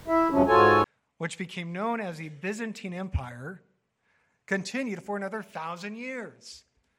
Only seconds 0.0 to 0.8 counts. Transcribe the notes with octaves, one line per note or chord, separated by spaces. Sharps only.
E4 E5
E2 G2 C3 F3 F#3 C#4
G#2 F4 F#4 A4 C#5 G#5